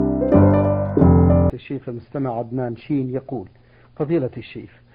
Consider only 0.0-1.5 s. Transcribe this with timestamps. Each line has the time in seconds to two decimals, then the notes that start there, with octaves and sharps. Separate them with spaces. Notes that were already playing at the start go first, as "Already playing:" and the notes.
Already playing: C2 C3 G3 D4
0.21 C5
0.32 G1 G2 G3 D4 D5
0.42 C5
0.53 D5
0.65 D5
0.97 F1 F2 D3
1.30 D5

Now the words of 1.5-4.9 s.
الشيخ المستمع عدنان شين يقول فضيلة الشيخ